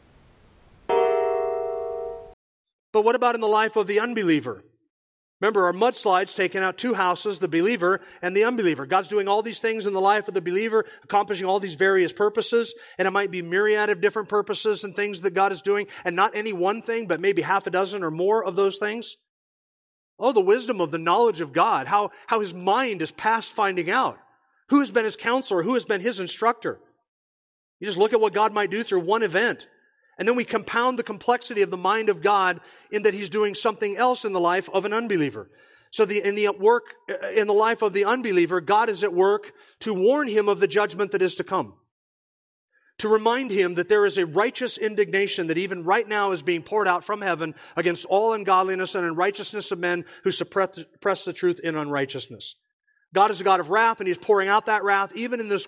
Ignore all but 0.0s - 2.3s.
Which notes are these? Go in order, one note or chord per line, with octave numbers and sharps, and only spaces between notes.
G4 G#4 A#4 E5 F#5 A#5